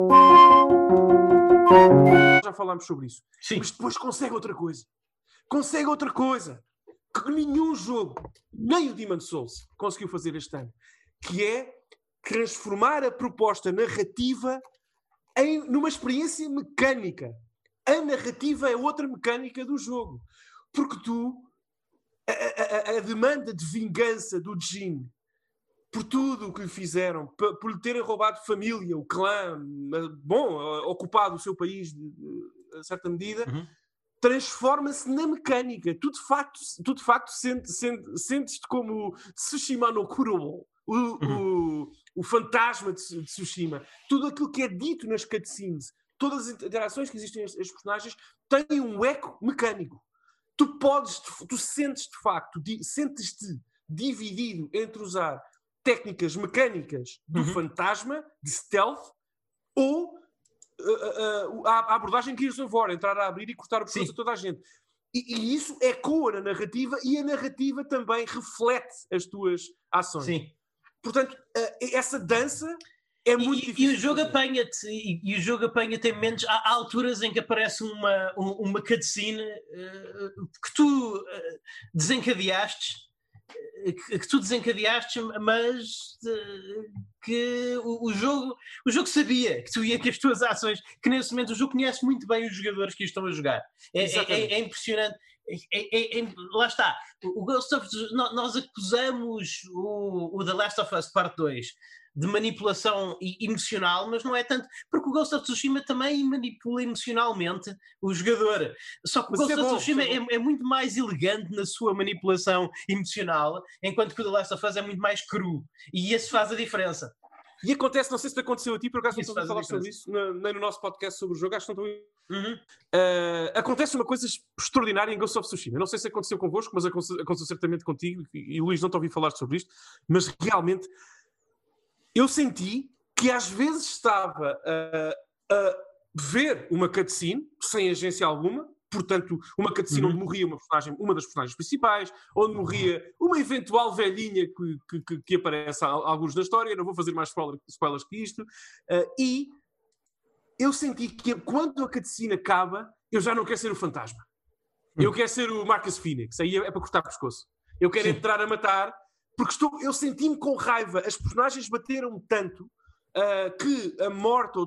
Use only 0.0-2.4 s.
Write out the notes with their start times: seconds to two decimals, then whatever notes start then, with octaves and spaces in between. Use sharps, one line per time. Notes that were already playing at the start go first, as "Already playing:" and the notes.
Already playing: F#3
0.09 C#4 C6
0.29 F4
0.50 C#4
0.70 F4
0.89 F#3
1.10 F4
1.30 F4
1.50 F4
1.65 C6
1.70 F#3 A#5
1.90 C#3
2.04 F5
2.10 F4 F#5